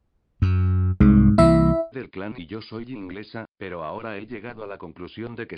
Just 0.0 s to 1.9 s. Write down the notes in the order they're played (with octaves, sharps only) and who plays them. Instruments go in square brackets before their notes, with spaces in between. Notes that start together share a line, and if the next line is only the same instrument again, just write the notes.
[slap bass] F#2
[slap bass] C2 [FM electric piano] G#2
[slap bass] C2 E3 A#3 [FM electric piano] E4 E5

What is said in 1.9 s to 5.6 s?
del clan y yo soy inglesa, pero ahora he llegado a la conclusión de que